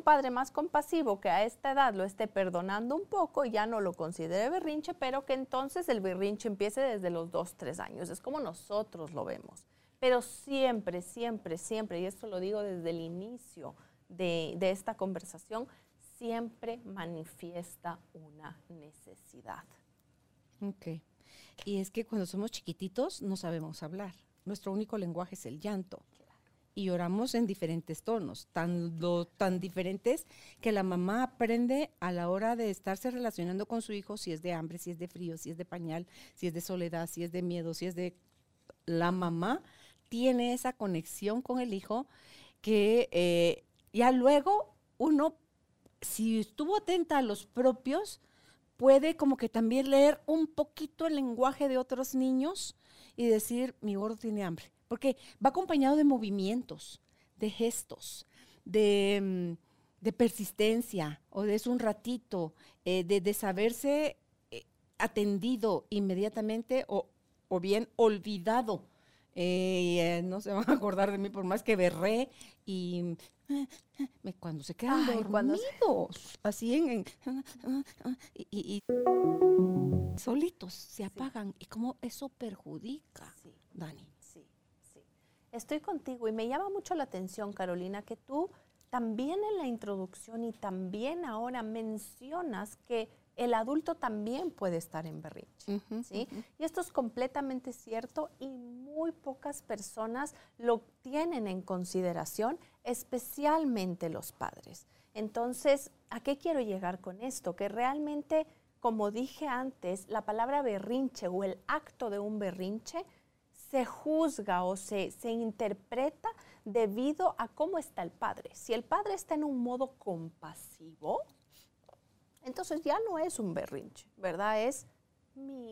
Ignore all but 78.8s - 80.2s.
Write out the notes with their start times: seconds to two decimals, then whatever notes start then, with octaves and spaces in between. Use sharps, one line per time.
78.89 B3
79.06 F#4
79.24 E3
79.41 F#4
79.58 F#3
79.76 C#3
79.92 F#2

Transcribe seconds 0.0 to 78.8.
padre más compasivo que a esta edad lo esté perdonando un poco y ya no lo considere berrinche, pero que entonces el berrinche empiece desde los dos, tres años. Es como nosotros lo vemos. Pero siempre, siempre, siempre, y esto lo digo desde el inicio de, de esta conversación, siempre manifiesta una necesidad. Ok. Y es que cuando somos chiquititos no sabemos hablar. Nuestro único lenguaje es el llanto. Y lloramos en diferentes tonos, tan, tan diferentes que la mamá aprende a la hora de estarse relacionando con su hijo si es de hambre, si es de frío, si es de pañal, si es de soledad, si es de miedo, si es de... La mamá tiene esa conexión con el hijo que eh, ya luego uno, si estuvo atenta a los propios, puede como que también leer un poquito el lenguaje de otros niños y decir, mi gordo tiene hambre. Porque va acompañado de movimientos, de gestos, de, mm, persistencia, o de es un ratito, eh, de, saberse eh, atendido inmediatamente o, o bien olvidado eh, no se van a acordar de mí por más que berré y cuando se quedan dormidos, así en, y,